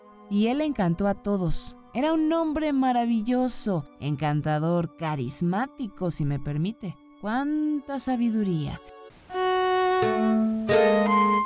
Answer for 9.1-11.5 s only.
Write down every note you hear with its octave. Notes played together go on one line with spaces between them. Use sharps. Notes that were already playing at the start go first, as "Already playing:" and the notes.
F#4
A3
G#3 A#3 A4 D#5
C6